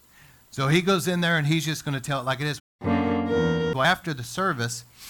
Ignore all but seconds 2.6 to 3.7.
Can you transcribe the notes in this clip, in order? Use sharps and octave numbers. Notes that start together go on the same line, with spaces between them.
F#2 D3 A#3
E2 A#4